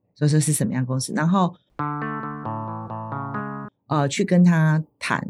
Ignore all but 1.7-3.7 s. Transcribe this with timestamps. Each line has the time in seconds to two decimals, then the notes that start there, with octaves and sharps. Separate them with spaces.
1.79 D3
2.02 A3
2.23 D3
2.45 A2
2.68 E3
2.90 A2
3.12 C#3
3.34 G#3